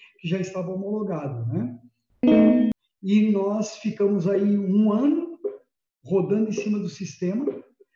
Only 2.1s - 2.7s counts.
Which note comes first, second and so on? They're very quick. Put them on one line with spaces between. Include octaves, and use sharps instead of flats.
B3 D#4 A3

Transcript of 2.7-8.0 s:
E nós ficamos aí um ano rodando em cima do sistema,